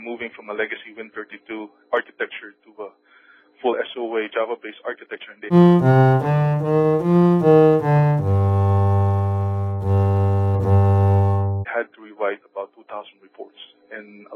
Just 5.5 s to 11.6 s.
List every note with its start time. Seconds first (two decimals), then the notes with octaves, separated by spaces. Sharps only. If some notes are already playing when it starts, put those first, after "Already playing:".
Already playing: F3
5.83 C3
6.24 D3
6.63 D#3
7.03 F3
7.44 D#3
7.83 D3
8.23 G2
9.83 G2
10.62 G2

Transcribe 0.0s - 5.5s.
moving from a legacy Win32 architecture to a full SOA Java-based architecture, and they